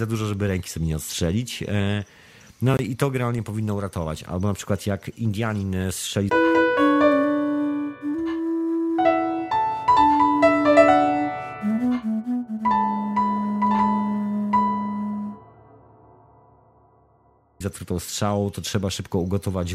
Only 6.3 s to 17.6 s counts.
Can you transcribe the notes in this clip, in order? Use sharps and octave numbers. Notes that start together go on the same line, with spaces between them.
E4 B4
B4
D4 C#5
D5
C#4
D4
D4
E4
F#5
E5
A5
B5
D4 A5
B5
E5
D5
E5
F#5
G#3
A3
B3
A3
B3
A3
A3
B5
G#3 A5
B5
B5
A5
B5
B5